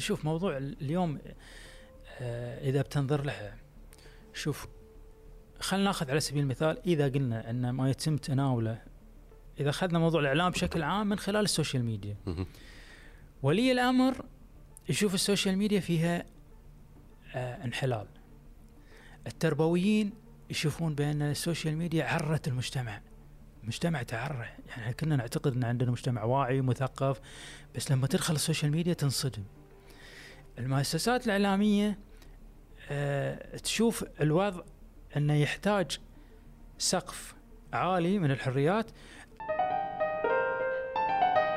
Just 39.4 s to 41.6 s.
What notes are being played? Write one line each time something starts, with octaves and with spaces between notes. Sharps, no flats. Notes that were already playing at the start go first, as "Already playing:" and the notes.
Already playing: A5
D#5
F#5
G5
D#5
A#4
C5
C5
A5
G5
F#5
D#5